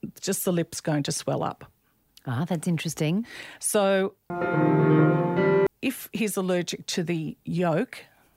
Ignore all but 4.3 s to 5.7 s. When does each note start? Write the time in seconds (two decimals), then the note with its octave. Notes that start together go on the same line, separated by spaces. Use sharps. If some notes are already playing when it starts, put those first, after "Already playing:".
Already playing: F3
4.41 F3
4.53 D#3
4.60 C3
4.71 C3
4.79 D#3
4.90 D#3
4.99 F3
5.36 G3